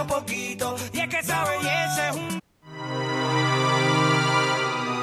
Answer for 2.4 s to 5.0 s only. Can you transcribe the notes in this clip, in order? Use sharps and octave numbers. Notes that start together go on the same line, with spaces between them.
C3 D#3 B5
D6
F6
B2 D#6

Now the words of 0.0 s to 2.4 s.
a poquito. Y es que esa belleza es un